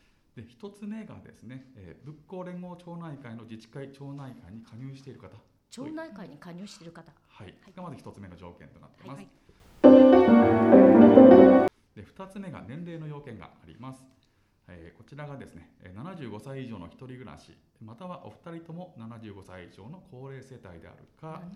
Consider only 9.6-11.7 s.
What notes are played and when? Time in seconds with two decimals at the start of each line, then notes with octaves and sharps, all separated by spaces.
9.84 C4 D4
10.13 F#4
10.28 A#3
10.42 A2
10.72 G3 C4
10.94 A#3
11.01 D4
11.16 C4
11.31 F#4
11.39 C4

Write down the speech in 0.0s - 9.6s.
で1つ目がですね 仏光連合町内会の自治会町内会に加入している方。町内会に加入している方、はい、がまず1つ目の条件となっています、はいはい、